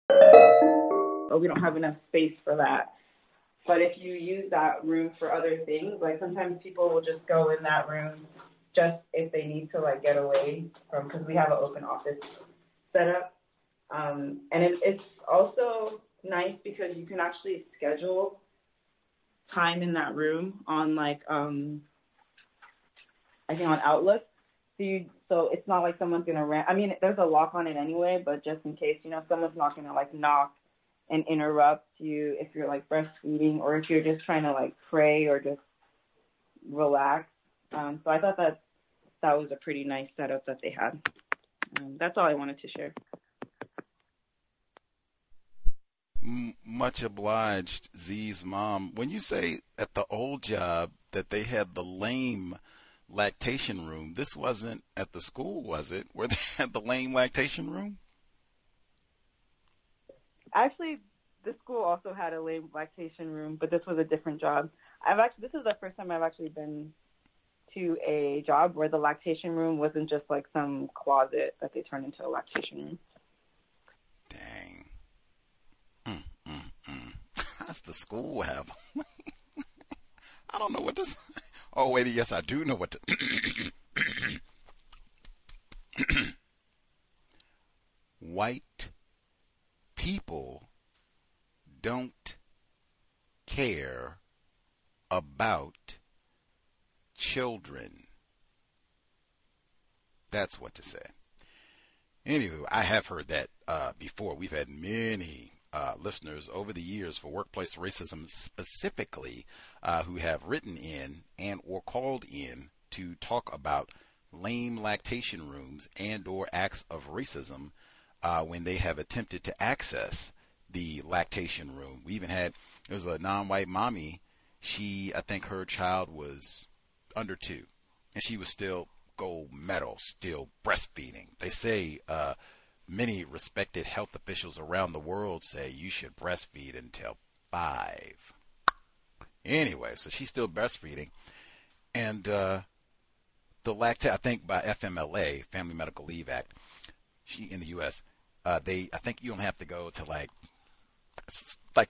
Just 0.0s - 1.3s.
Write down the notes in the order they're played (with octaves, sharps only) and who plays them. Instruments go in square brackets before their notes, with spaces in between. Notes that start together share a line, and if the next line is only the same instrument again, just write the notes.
[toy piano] C#5
D#5
A#4 F5
D#4
G4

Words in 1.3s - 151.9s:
oh, we don't have enough space for that. But if you use that room for other things, like sometimes people will just go in that room just if they need to like get away from because we have an open office set up. Um, and it, it's also nice because you can actually schedule time in that room on like um I think on Outlook. So you so it's not like someone's gonna ran I mean there's a lock on it anyway, but just in case, you know, someone's not gonna like knock and interrupt you if you're like breastfeeding or if you're just trying to like pray or just relax. Um, so I thought that that was a pretty nice setup that they had. Um, that's all I wanted to share. Much obliged, Z's mom. When you say at the old job that they had the lame lactation room, this wasn't at the school, was it? Where they had the lame lactation room? Actually, the school also had a lame lactation room, but this was a different job. I've actually this is the first time I've actually been to a job where the lactation room wasn't just like some closet that they turned into a lactation room. Dang. Mm, mm, mm. How's the school have? I don't know what this. Oh wait, yes, I do know what to. White people don't care about children. That's what to say. Anyway, I have heard that uh, before. We've had many uh, listeners over the years for workplace racism specifically uh, who have written in and or called in to talk about lame lactation rooms and or acts of racism uh, when they have attempted to access the lactation room. We even had there was a non-white mommy. She, I think, her child was under two, and she was still gold medal, still breastfeeding. They say uh, many respected health officials around the world say you should breastfeed until five. Anyway, so she's still breastfeeding, and uh, the lactate, I think by FMLA, Family Medical Leave Act, she in the U.S. Uh, they, I think you don't have to go to like like